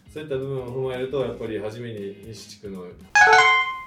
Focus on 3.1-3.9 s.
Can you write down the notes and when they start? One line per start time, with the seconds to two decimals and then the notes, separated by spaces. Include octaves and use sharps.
3.15 G#5
3.21 F#5
3.27 A4
3.33 F#5
3.38 C6